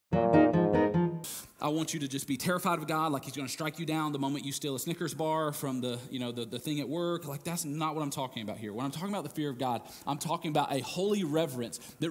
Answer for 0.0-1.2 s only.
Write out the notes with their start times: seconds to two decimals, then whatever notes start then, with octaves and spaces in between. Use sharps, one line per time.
0.13 A#2 F#3
0.33 A#3 D#4 G#4
0.53 G#2 F3
0.73 B3 D#4 A#4
0.94 F3